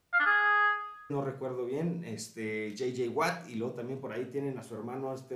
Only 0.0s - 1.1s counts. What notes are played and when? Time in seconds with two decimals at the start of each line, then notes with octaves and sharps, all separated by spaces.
0.13 F5
0.20 D4
0.26 G#4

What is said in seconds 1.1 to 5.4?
no recuerdo bien, este JJ Watt, y luego también por ahí tienen a su hermano, este